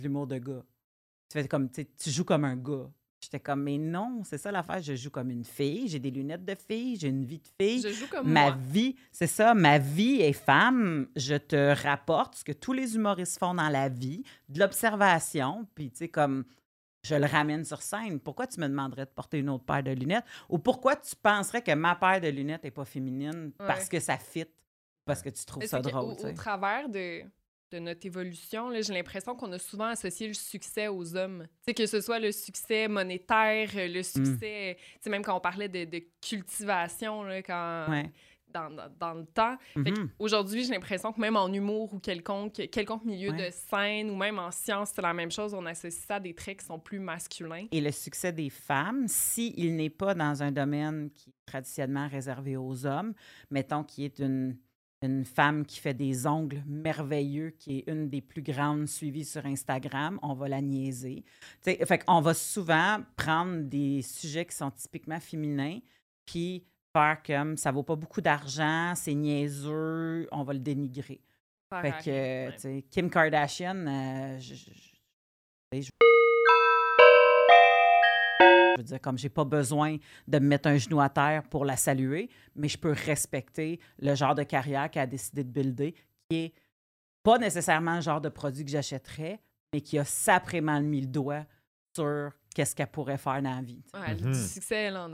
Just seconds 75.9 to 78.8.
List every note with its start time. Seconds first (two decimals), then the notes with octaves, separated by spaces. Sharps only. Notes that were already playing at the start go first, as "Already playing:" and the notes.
76.01 A#4
76.46 B5 E6 G6
76.99 B4 D5 D#5 B5 C6
77.49 F5 G5 D#6 D7 E7
78.03 G#6 A#6 G7
78.40 F4 C#5 F#5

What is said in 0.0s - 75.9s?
l'humour de gars. Tu fais comme tu joues comme un gars. J'étais comme Mais non, c'est ça l'affaire, je joue comme une fille, j'ai des lunettes de fille, j'ai une vie de fille. Je joue comme Ma moi. vie, c'est ça, ma vie est femme. Je te rapporte ce que tous les humoristes font dans la vie, de l'observation, puis tu sais, comme je le ramène sur scène. Pourquoi tu me demanderais de porter une autre paire de lunettes? Ou pourquoi tu penserais que ma paire de lunettes n'est pas féminine parce que ça fit, parce que tu trouves ça drôle. Au, travers de, de notre évolution, j'ai l'impression qu'on a souvent associé le succès aux hommes. Tu sais, que ce soit le succès monétaire, Mm. le succès, tu sais, même quand on parlait de, de cultivation, là, quand, Ouais. Dans, dans, dans le temps. Mhm. Aujourd'hui, j'ai l'impression que même en humour ou quelconque, quelconque milieu Ouais. de scène ou même en sciences, c'est la même chose. On associe ça à des traits qui sont plus masculins. Et le succès des femmes, s'il n'est pas dans un domaine qui est traditionnellement réservé aux hommes, mettons qui est une, une femme qui fait des ongles merveilleux, qui est une des plus grandes suivies sur Instagram, on va la niaiser. Fait qu'on va souvent prendre des sujets qui sont typiquement féminins, puis faire comme ça vaut pas beaucoup d'argent, c'est niaiseux, on va le dénigrer. Fait que, euh, tu sais, Kim Kardashian, euh, je,